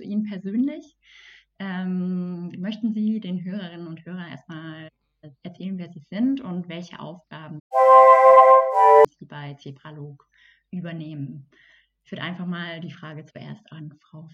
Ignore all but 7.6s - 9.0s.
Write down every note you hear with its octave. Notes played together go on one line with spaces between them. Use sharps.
C5 E5 G5 C6
A4 D5 G5 B5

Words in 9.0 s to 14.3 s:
Sie bei Zebralog übernehmen? Ich würde einfach mal die Frage zuerst an Frau